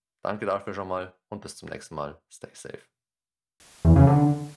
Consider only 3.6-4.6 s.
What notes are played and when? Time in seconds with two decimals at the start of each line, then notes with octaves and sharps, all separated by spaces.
3.85 E2
3.96 C#3
4.07 D3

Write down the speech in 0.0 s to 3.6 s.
Danke dafür schon mal und bis zum nächsten Mal. Stay safe.